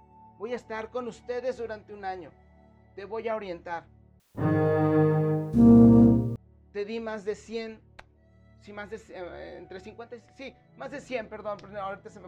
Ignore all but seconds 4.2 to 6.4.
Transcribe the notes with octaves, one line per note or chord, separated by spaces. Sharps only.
G#2 D#3
C2 A#2 A#3